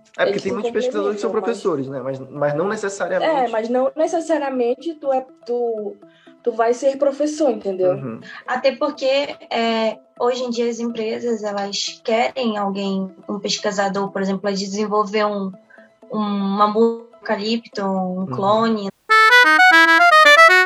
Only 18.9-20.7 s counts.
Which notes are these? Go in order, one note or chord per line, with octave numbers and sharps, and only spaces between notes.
A4
B4
D#4
F#5
E4
E4
F5
D#5
D5
E5
F#4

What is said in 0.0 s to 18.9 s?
É porque eles tem muitos pesquisadores que são professores, mas... né? Mas, mas não necessariamente. É, mas não necessariamente tu é tu, tu vai ser professor, entendeu? Uhum. Até porque é, hoje em dia as empresas elas querem alguém, um pesquisador, por exemplo, a desenvolver um, um uma eucalipto, um uhum. clone, uhum.